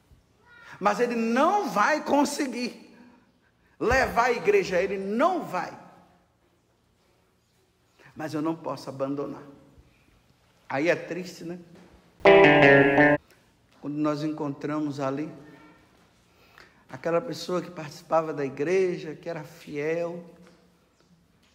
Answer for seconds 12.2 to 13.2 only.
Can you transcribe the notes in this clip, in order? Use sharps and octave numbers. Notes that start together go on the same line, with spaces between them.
E3 G3
D3
C#3
D3